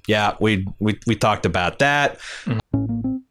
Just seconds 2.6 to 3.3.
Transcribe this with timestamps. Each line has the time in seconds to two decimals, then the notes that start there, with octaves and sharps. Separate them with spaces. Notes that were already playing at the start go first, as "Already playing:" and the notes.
2.73 A1 A2 C#4
2.89 A#3
3.04 C4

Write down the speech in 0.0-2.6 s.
Yeah, we we, we talked about that. Mm-hmm.